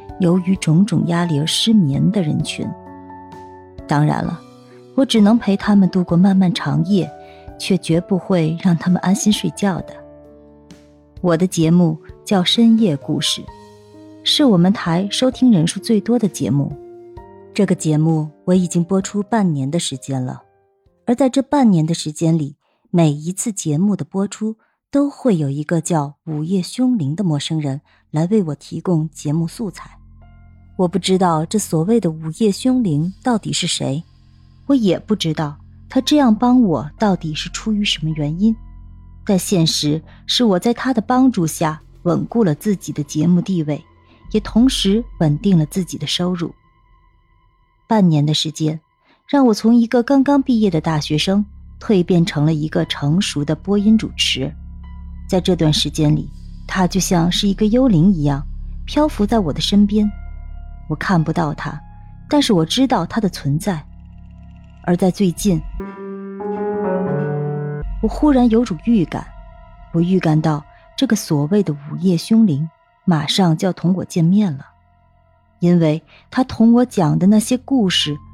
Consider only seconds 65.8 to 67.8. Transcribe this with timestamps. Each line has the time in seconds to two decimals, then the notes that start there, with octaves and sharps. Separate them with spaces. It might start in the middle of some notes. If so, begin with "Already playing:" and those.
Already playing: G3
66.40 G#3
66.56 G#3
66.73 G3
66.84 F#3
66.95 F#3
67.06 D3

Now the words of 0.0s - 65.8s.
由于种种压力而失眠的人群。当然了，我只能陪他们度过漫漫长夜，却绝不会让他们安心睡觉的。我的节目叫《深夜故事》，是我们台收听人数最多的节目。这个节目我已经播出半年的时间了，而在这半年的时间里，每一次节目的播出都会有一个叫“午夜凶铃”的陌生人来为我提供节目素材。我不知道这所谓的“午夜凶铃”到底是谁，我也不知道他这样帮我到底是出于什么原因。但现实是我在他的帮助下稳固了自己的节目地位，也同时稳定了自己的收入。半年的时间，让我从一个刚刚毕业的大学生蜕变成了一个成熟的播音主持。在这段时间里，他就像是一个幽灵一样，漂浮在我的身边。我看不到他，但是我知道他的存在。而在最近，